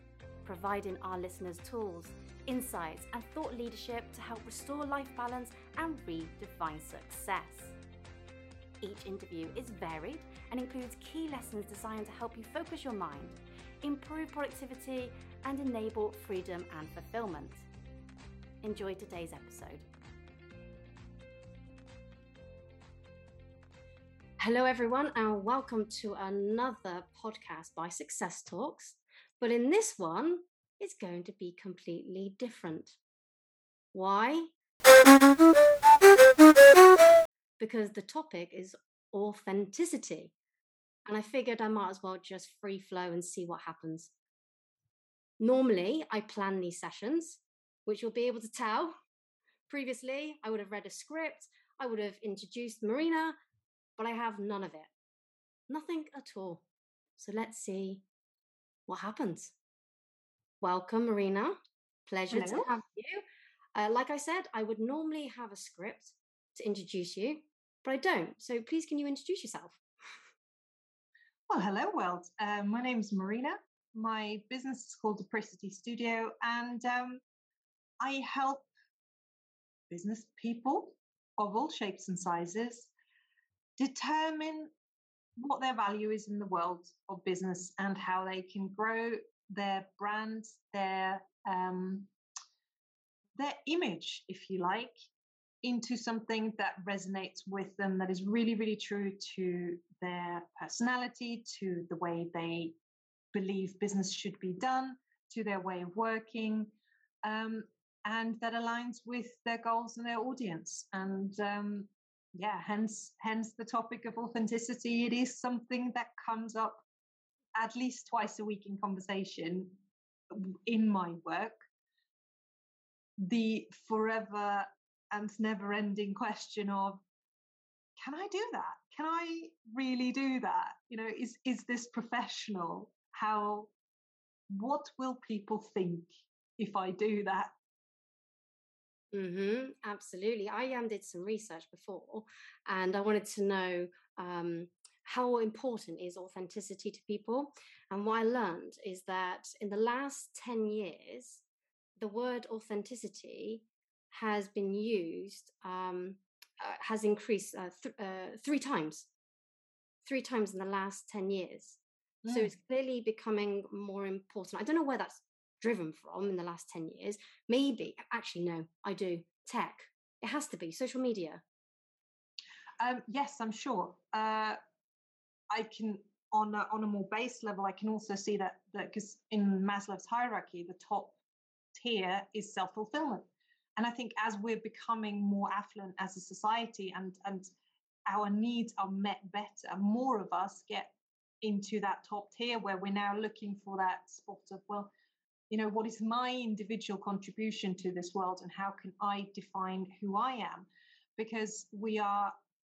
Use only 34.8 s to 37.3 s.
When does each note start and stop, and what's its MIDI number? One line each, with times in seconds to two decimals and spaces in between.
34.86 35.01 72
35.06 35.16 61
35.21 35.32 61
35.39 35.53 64
35.55 35.72 74
35.83 35.95 81
36.01 36.16 67
36.17 36.31 72
36.38 36.50 63
36.56 36.72 73
36.75 36.97 66
36.98 37.18 76